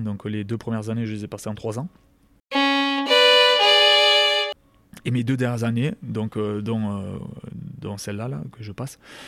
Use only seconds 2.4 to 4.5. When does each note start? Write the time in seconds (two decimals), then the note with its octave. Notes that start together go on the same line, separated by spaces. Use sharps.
2.53 C#4
3.07 B4 D5
3.60 G#4 D5